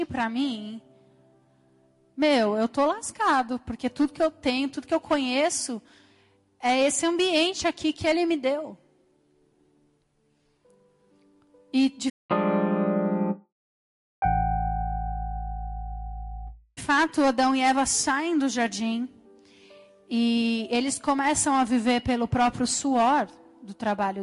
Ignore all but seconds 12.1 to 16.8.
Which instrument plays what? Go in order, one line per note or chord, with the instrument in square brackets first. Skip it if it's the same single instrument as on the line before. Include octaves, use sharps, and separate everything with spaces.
[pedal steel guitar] F3 G3 G#3 D4
[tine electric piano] A1 F#5 G5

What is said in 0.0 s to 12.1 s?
para mim, meu, eu tô lascado, porque tudo que eu tenho, tudo que eu conheço é esse ambiente aqui que ele me deu. E de